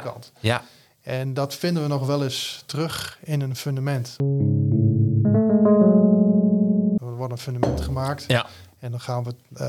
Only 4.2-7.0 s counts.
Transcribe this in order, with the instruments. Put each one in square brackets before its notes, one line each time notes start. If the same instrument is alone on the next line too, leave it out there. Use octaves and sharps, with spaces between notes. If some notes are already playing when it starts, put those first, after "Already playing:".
Already playing: [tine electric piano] C#3
G#2
A2
G#3
A3
G#3
G#3
F#3